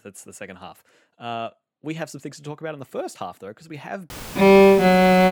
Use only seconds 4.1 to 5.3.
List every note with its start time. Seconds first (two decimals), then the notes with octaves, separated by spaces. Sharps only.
4.36 G3
4.81 F#3